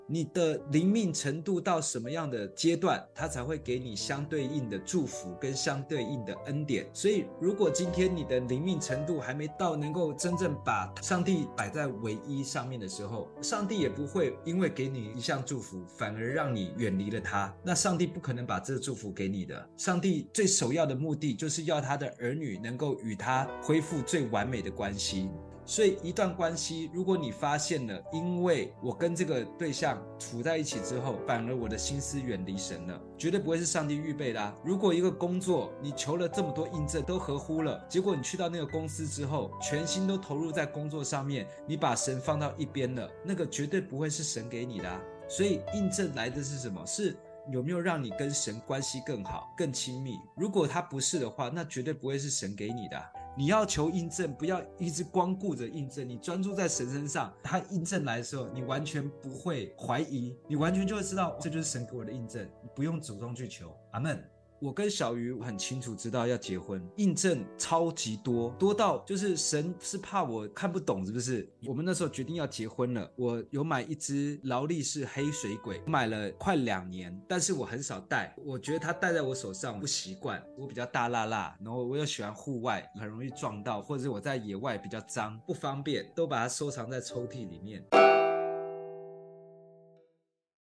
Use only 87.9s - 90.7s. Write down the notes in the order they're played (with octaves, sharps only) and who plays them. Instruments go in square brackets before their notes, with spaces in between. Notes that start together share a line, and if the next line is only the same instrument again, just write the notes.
[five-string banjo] E3 G4 E5 F#5